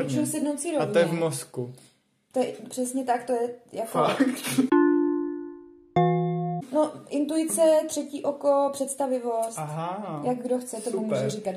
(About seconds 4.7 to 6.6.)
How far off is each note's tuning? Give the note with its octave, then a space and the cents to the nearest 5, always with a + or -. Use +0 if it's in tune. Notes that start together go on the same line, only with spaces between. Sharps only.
D4 +0 F4 +0
E3 +0 F#4 -40 F5 +20